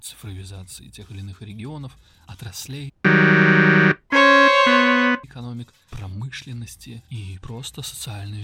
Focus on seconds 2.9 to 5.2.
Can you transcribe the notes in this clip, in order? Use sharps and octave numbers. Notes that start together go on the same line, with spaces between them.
D#3 F#3 G3
C#4 C5 C#5
B3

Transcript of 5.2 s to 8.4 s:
экономик, промышленности и просто социальной